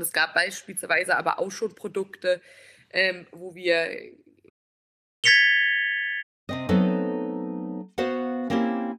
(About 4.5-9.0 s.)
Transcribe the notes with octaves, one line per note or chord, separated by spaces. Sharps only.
G#6 A6 B6 C#7 F7 G7
C3 C4 D#5
F#3 A3 B3 C4 D#4 A4
B3 F#4 C5 F5 F#5
A#3 C4 C#4 E4 G4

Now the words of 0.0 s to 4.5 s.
es gab beispielsweise aber auch schon Produkte, ähm, wo wir